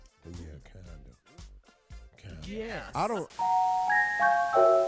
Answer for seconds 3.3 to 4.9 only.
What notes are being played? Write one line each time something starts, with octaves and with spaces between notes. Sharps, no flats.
F#5 A#5
G#5 G#6 A#6
F5 G#5 C#6 G6
F#4 A#4 C#5 E5 G5 E6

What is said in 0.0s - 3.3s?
Yeah, kind of. Kind of. Yes. I don't.